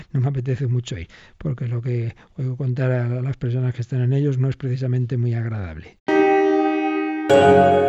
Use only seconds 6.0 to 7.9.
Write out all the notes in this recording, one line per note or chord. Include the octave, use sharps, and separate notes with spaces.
D#4 G4
F#2 C#3 G#4 C#5 F#6